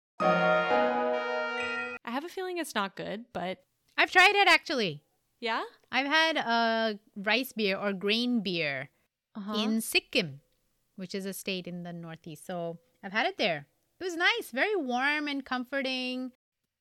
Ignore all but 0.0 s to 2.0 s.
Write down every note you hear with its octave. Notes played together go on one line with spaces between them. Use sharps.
F3 F4 A#4 C#5 D#5 F#5 D#6
B3 B4 G#5
A#4
B6 D#7